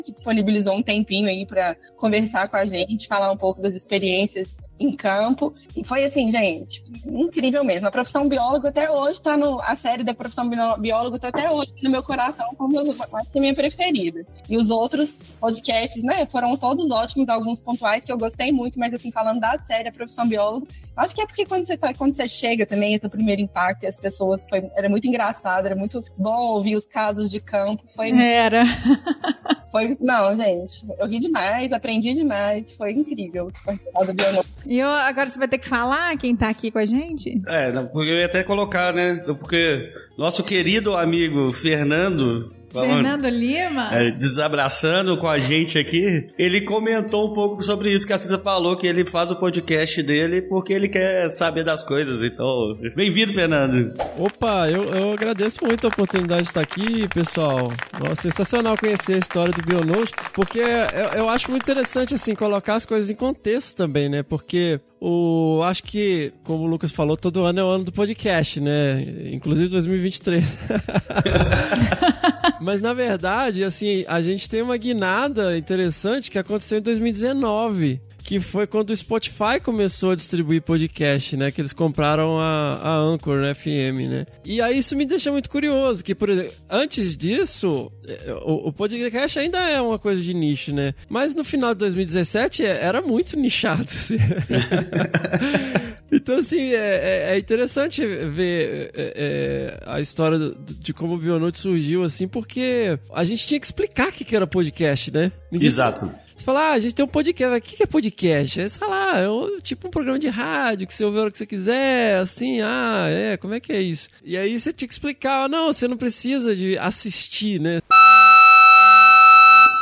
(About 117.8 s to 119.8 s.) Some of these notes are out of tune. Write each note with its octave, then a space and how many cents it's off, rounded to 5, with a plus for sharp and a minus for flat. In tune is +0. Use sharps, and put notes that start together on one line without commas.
F#5 +45 E6 +0